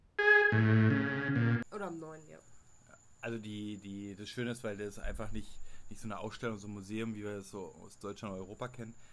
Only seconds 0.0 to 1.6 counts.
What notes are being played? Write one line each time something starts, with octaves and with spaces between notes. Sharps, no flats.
G#4
A2
C#3
A#2